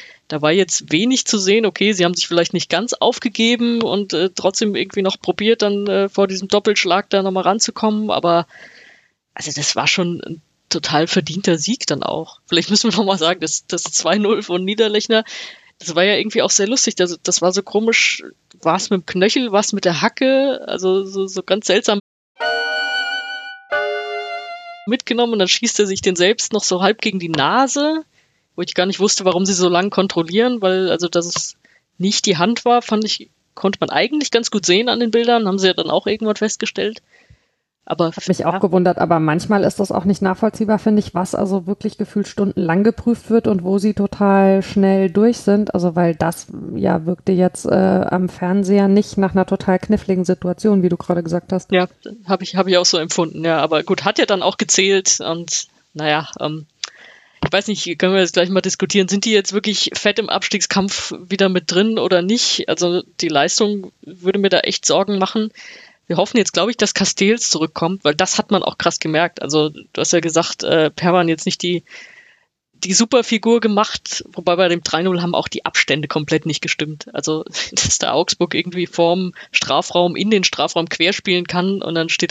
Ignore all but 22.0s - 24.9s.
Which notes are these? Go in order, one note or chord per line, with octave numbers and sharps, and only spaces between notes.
A#4 D#5 F5 G5 F#6
G#4 D5 F5 F#6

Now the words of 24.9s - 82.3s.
mitgenommen und dann schießt er sich den selbst noch so halb gegen die Nase, wo ich gar nicht wusste, warum sie so lange kontrollieren, weil also dass es nicht die Hand war, fand ich, konnte man eigentlich ganz gut sehen an den Bildern, haben sie ja dann auch irgendwann festgestellt. Aber hat mich auch gewundert, aber manchmal ist das auch nicht nachvollziehbar, finde ich, was also wirklich gefühlt stundenlang geprüft wird und wo sie total schnell durch sind. Also weil das ja wirkte jetzt äh, am Fernseher nicht nach einer total kniffligen Situation, wie du gerade gesagt hast. Ja, habe ich, hab ich auch so empfunden, ja. Aber gut, hat ja dann auch gezählt und naja, ähm, ich weiß nicht, können wir jetzt gleich mal diskutieren, sind die jetzt wirklich fett im Abstiegskampf wieder mit drin oder nicht? Also die Leistung würde mir da echt Sorgen machen. Wir hoffen jetzt, glaube ich, dass Castells zurückkommt, weil das hat man auch krass gemerkt. Also du hast ja gesagt, äh, Perwan jetzt nicht die, die Superfigur gemacht, wobei bei dem 3-0 haben auch die Abstände komplett nicht gestimmt. Also, dass der Augsburg irgendwie vorm Strafraum in den Strafraum querspielen kann und dann steht